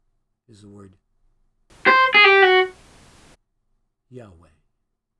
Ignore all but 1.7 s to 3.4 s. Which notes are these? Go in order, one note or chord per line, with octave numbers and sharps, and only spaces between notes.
C5
G#4
G4
F#4